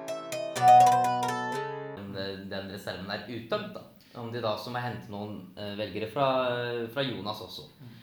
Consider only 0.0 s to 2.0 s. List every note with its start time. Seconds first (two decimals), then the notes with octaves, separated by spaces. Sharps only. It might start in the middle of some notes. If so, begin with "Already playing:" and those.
Already playing: C3 E3 A3 C#4
0.08 E5
0.32 D#5
0.56 B2 F#3 B3 D5
0.68 D#5
0.80 C#5
0.86 B4
0.92 C5
1.04 B4
1.23 A#4
1.28 A4
1.52 C#3 E3 G#3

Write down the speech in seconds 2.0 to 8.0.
om det, den reserven er uttømt. da. Om de da som må hente noen eh, velgere fra, fra Jonas også.